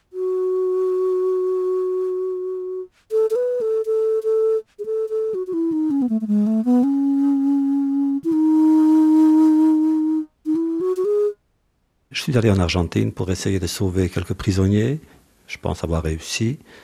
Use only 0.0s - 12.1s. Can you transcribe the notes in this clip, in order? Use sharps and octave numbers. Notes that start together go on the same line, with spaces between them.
F#4
A4
A4
B4
A4
A4
A4
G#4
A4
A4
F#4
F#4
E4
D#4
C#4
B3
A3
A3
G#3
A3
B3
C#4
E4
D#4
D#4
E4
F#4
F#4
G#4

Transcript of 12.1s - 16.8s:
Je suis allé en Argentine pour essayer de sauver quelques prisonniers. Je pense avoir réussi,